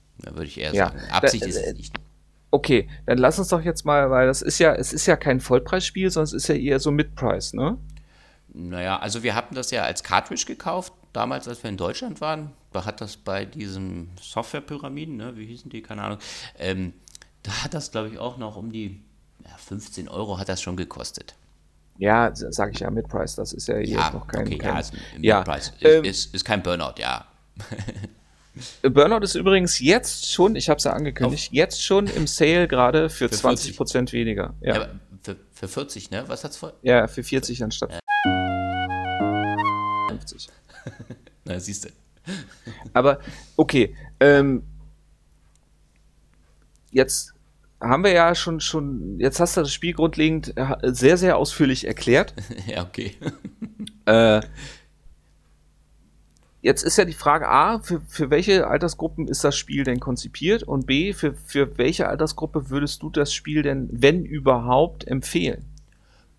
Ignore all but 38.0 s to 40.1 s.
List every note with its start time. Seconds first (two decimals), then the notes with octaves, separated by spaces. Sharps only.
38.08 G#5
38.24 F#2 F#5
38.48 F5
38.73 F#5
38.89 G#5
39.05 F#5
39.20 G#2 F5
39.33 F#5
39.44 G#5
39.57 A#5
39.64 C#6
39.68 C6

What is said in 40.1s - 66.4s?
50. Na, siehst du. Aber, okay. Ähm, jetzt haben wir ja schon, schon, jetzt hast du das Spiel grundlegend äh, sehr, sehr ausführlich erklärt. ja, okay. Äh, jetzt ist ja die Frage A, für, für welche Altersgruppen ist das Spiel denn konzipiert? Und B, für, für welche Altersgruppe würdest du das Spiel denn, wenn überhaupt, empfehlen?